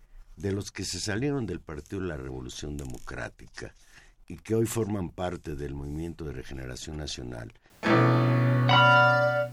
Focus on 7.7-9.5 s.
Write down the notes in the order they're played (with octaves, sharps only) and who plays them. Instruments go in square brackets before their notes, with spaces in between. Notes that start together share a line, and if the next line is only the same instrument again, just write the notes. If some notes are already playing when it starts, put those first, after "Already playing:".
[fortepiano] A#1 E3 A3 [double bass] B2 C#4
[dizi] D5 [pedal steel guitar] F#5 B5 F6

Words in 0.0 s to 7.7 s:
de los que se salieron del Partido de la Revolución Democrática y que hoy forman parte del movimiento de regeneración nacional,